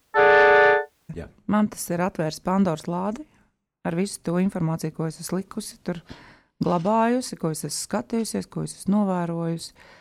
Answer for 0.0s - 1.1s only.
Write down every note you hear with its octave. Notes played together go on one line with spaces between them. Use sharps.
G#4 A4 D5 F#5 A5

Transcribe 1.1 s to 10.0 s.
Jā. Man tas ir atvērs Pandoras lādi, ar visu to informāciju, ko es esmu likusi, tur glabājusi, ko es esmu skatījusies, ko es esmu novērojusi,